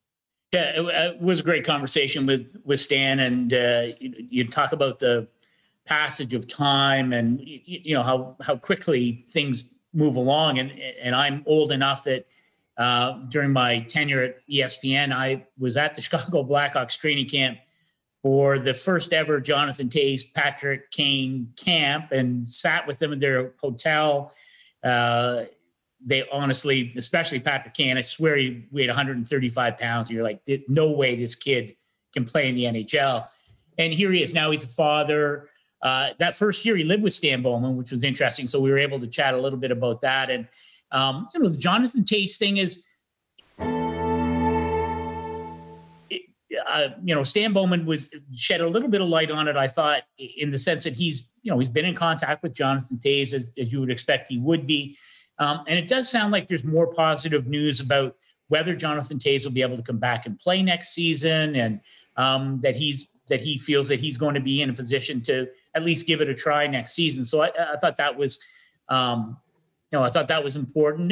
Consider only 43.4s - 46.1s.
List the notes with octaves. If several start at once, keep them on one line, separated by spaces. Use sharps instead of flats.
E2 A4